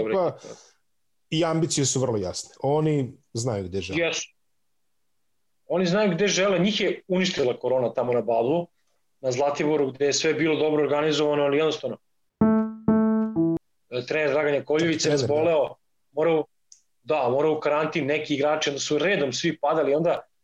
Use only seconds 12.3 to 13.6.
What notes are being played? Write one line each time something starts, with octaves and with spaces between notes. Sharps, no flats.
A3
A3
E3